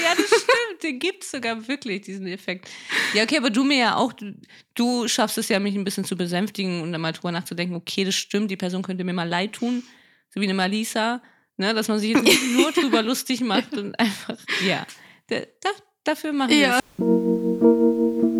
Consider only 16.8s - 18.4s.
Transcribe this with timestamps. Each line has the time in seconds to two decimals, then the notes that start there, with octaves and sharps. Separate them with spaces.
16.99 F#3 A#3 E4 A#4
17.61 A#3 E4 A#4
18.23 A#3 E4